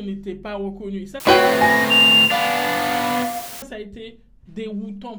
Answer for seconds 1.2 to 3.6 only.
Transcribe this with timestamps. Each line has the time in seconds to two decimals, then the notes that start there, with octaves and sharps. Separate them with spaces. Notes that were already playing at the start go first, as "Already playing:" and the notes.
1.27 A2 C4 E4 F#4 B4 C#5 G5
1.61 G#5 A#6
1.90 F7
2.31 B3 D4 F5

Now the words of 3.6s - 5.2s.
ça a été déroutant